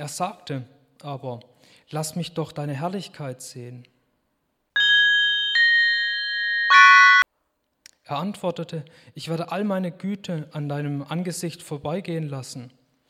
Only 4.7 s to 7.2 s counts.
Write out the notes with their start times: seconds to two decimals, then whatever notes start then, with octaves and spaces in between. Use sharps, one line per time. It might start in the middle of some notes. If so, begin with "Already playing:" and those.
4.76 G#6 G7
5.55 A#6
6.70 C#6 F#6 A6 B6 D7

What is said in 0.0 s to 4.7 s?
Er sagte aber, lass mich doch deine Herrlichkeit sehen.